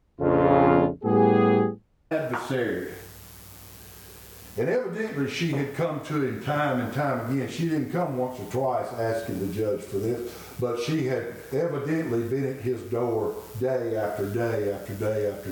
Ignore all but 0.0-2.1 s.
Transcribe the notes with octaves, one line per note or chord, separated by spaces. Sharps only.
A#1 F2 C#3 F4
A2 G3 B3 G4 G#4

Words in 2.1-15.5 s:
adversary. And evidently she had come to him time and time again. She didn't come once or twice asking the judge for this, but she had evidently been at his door day after day after day after